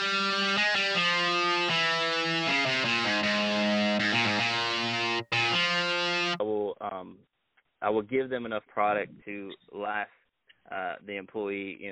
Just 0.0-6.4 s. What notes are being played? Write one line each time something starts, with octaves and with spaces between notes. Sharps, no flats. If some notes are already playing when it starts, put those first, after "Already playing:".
Already playing: G3
G#3
G3
F3
E3
C#3
C3
A#2
G#2
G#2
G#2
A#2
G#2
A#2
A#2
F3